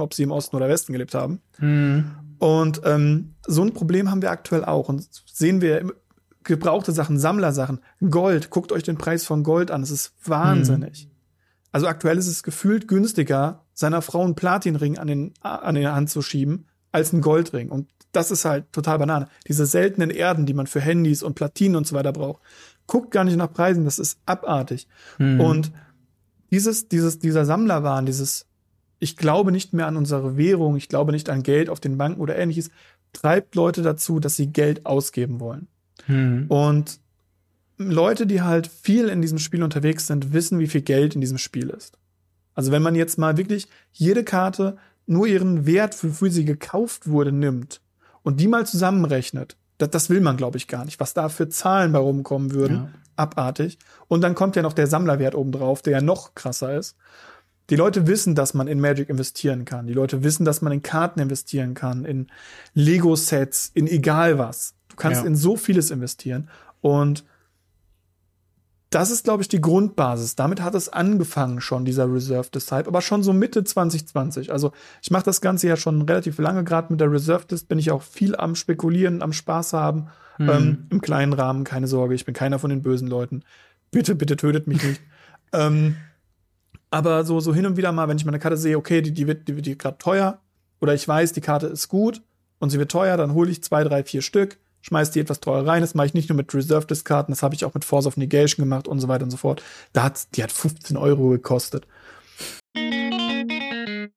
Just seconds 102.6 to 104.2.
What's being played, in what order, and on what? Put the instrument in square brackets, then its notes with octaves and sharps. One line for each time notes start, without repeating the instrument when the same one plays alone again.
[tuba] A#3 [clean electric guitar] D#4
[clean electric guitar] C#4
F#4
F4
C#4
D#4
C#4
A#3
G#3